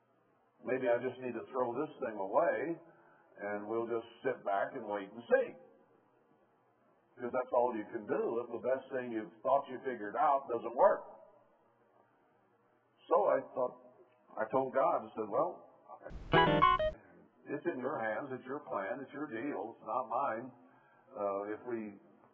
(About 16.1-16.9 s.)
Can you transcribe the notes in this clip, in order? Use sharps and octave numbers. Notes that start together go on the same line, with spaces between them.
E3 F#4 G#4 B5
D#3 F3 G3 D4
F#4 C6 C#6
D#5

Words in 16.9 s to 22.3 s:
it's in your hands, it's your plan, it's your deal, it's not mine. Uh, if we